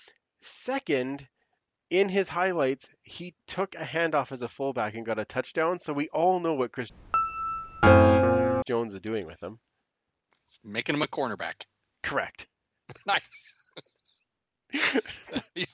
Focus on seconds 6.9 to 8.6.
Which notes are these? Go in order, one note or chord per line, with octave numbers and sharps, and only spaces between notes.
E6
F#2 A2 C4 C5 F#5 G#5 F6
A#2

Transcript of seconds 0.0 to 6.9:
Second, in his highlights, he took a handoff as a fullback and got a touchdown. So we all know what Chris